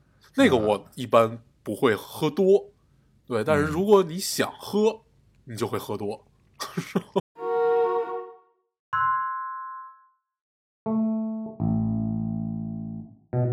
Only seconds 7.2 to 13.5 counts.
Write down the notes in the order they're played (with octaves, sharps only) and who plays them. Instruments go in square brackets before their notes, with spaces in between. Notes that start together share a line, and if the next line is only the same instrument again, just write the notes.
[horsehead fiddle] F#4 A#4
[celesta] C6 E6 F#6 G#6
[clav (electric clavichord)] A3
A1
B2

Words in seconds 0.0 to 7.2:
那个我一般不会喝多，对，但是如果你想喝，你就会喝多，